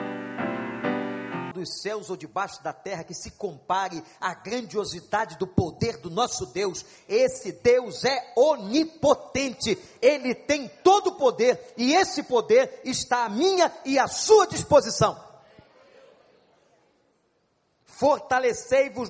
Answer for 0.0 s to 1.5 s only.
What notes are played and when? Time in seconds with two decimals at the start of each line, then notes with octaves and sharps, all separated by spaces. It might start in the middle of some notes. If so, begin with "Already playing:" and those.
Already playing: B2 G3 B3 D4
0.38 C2 A#2 G3 C4 E4
0.84 B2 G3 B3 D4
1.32 C3 F3